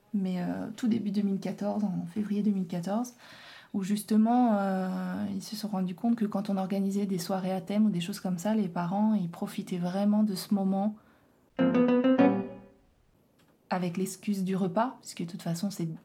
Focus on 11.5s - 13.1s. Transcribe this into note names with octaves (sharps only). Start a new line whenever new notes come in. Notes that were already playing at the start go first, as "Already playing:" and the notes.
G#2 F3 A#3 C4
B3
B3
C4
A#2 G3 B3 C#4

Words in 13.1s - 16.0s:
avec l'excuse du repas, puisque de toute façon c'est